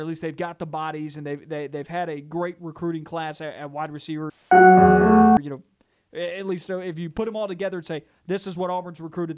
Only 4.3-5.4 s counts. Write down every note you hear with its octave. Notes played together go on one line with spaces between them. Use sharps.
F#3 F#5
E2
A3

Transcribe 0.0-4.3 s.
At least they've got the bodies, and they've they, have they have had a great recruiting class at, at, wide receiver.